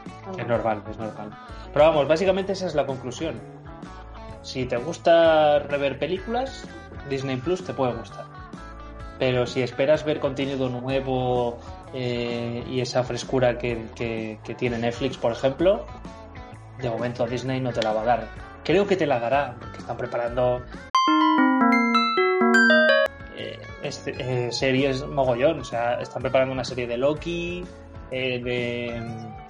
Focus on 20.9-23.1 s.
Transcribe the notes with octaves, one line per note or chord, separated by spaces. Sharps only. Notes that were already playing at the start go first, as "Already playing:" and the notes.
C6
D#4
B5
C4
A#3
C7
E6
F#4
A#3
G6
D#5
C#5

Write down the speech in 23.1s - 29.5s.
eh, este- eh, series mogollón. O sea, están preparando una serie de Loki, eh, de.